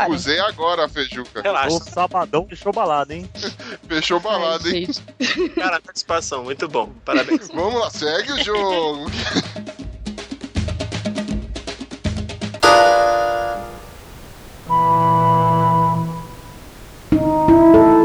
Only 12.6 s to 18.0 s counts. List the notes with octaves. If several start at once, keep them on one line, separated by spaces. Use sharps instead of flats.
D4 F4 G#4 A#4 B4
A#2 E3 B5
D#4
E4
A4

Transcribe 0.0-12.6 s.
Recusei agora a feijuca. relaxa. O sabadão fechou balada, hein? Fechou balada, hein? Cara, participação, muito bom. Parabéns. Vamos lá, segue o jogo.